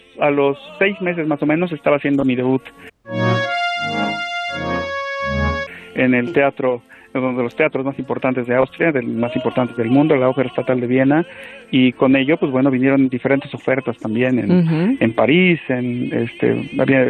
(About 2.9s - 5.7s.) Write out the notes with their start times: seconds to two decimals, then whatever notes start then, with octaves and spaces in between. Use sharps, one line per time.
3.07 A#2 F#3 A#3 D#4 C#5
3.43 F5
3.79 G#2 D#3 A#3 C#4
4.50 F2 C#3 F3 A#3 D#4 C#5
5.22 D#2 C#3 G#3